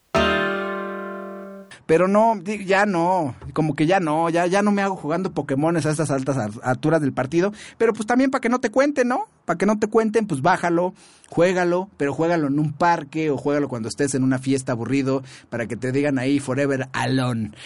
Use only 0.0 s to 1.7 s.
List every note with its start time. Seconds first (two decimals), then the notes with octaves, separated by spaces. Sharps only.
0.15 D#2 G3 A3 D#4 F4 D#5 E5